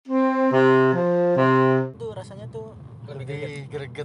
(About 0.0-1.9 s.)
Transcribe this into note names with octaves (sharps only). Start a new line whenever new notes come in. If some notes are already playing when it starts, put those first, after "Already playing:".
C4
C3
F3
C3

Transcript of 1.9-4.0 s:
tuh rasanya tuh lebih lebih greget